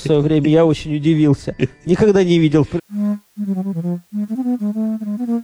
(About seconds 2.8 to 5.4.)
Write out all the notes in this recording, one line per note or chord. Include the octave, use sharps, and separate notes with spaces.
G#3
G#3
G3
F#3
G3
E3
F3
G#3
A3
C4
B3
G#3
A3
A3
G#3
B3
A#3